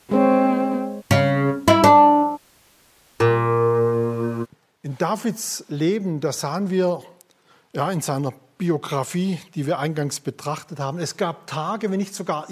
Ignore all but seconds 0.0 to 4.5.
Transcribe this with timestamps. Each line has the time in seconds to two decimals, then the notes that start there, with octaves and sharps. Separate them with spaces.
0.11 G#3 C4 C5 C#5
1.11 C#3
1.68 E4
1.84 D4
3.20 A#2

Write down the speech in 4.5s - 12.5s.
In Davids Leben, da sahen wir ja, in seiner Biografie, die wir eingangs betrachtet haben, es gab Tage, wenn nicht sogar